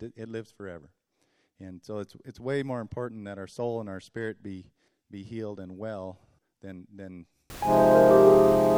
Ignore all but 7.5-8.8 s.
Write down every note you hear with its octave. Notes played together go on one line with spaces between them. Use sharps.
C3 F3 G#3 D#4 G#5
C5
A#4
G4
G#4
G#4